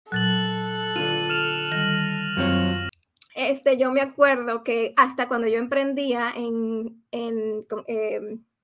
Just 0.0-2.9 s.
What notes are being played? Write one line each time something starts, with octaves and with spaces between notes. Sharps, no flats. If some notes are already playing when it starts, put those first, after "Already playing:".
A#2 F#3 A4 F#6 A6 F#7
D3 F4 D#7 F#7
F6 E7 F7
D#3 G3 A#6 F#7
F#2 F#3 C4 F4 C#5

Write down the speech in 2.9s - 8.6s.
este, yo me acuerdo que hasta cuando yo emprendía en, en em,